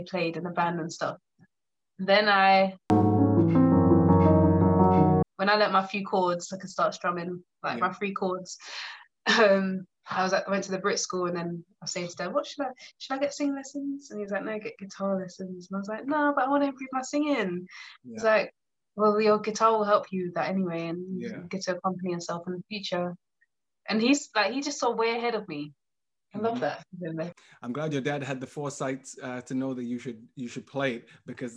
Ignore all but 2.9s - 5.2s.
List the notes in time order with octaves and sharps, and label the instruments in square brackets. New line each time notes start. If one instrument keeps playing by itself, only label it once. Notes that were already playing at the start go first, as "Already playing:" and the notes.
Already playing: [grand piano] G#2 F#3 A3
G#2
C#4
E3
C4
F#2
E3
F#2
D#4
D#4
F#2
F#3
D#3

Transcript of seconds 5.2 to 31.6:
when I learnt my few chords, I could start strumming like Yeah. my three chords. Um, I was at, I went to the Brit school and then I was saying to dad, what should I should I get singing lessons? And he was like, no, get guitar lessons. And I was like, no, but I want to improve my singing. He's like, well, your guitar will help you with that anyway, and Yeah. get to accompany yourself in the future. And he's like, he just saw way ahead of me. I love Mhm. that. I'm glad your dad had the foresight uh, to know that you should you should play it because